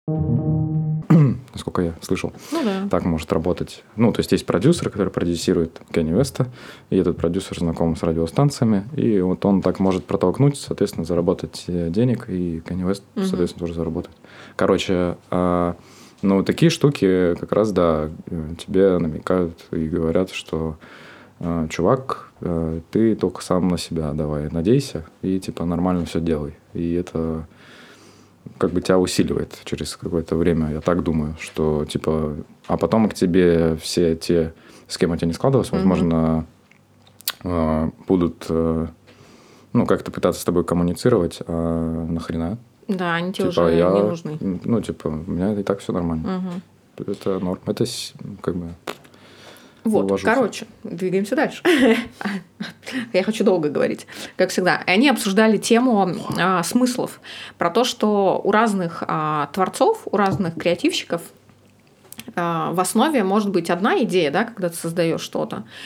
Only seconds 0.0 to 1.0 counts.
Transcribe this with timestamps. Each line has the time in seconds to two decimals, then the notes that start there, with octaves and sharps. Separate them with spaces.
0.08 D#3
0.18 F2
0.29 A#2
0.39 D#3